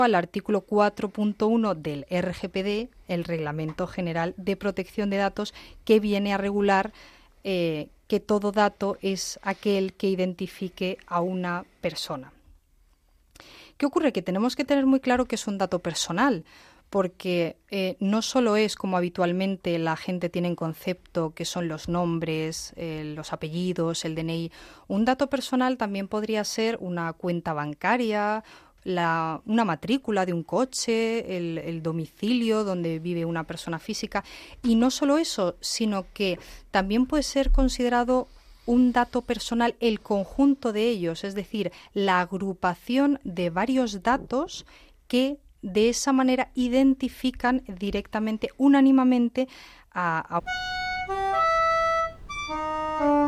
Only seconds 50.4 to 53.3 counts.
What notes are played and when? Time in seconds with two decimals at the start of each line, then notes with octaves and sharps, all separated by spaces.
50.47 F#5
51.09 G4
51.33 E5
52.30 D6
52.49 D#4
52.99 D4